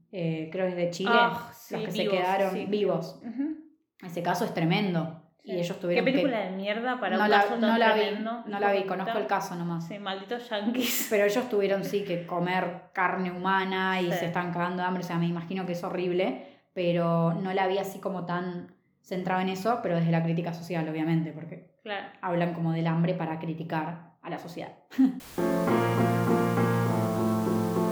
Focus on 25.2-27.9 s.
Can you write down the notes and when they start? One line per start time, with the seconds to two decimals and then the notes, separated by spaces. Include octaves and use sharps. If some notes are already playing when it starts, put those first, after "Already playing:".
25.38 F3 A3 C#4
25.67 A#2 F3 A#3
25.97 A#2 F3 A#3
26.27 A#2 F3 A#3
26.57 A#2 F3 A#3
26.86 A2 F3 A3
27.16 A2 F3 A3
27.46 A2 F3 A3
27.76 F3 A3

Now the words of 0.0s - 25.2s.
eh, creo que es de Chile, Ah, sí, los que se quedaron sí. vivos. Ese caso es tremendo. Y ellos tuvieron ¿Qué película que... de mierda para no un la, caso tan no la vi, tremendo? no la vi, conozco el caso nomás. Sí, malditos yankees. Pero ellos tuvieron sí que comer carne humana y se están cagando de hambre, o sea, me imagino que es horrible, pero no la vi así como tan centrada en eso, pero desde la crítica social, obviamente, porque Claro. hablan como del hambre para criticar a la sociedad.